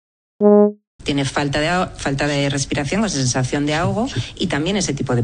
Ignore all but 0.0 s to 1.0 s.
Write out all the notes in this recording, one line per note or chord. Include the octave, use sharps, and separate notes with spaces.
G#3